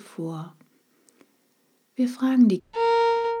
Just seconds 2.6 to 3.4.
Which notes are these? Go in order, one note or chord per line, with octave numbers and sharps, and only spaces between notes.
A#4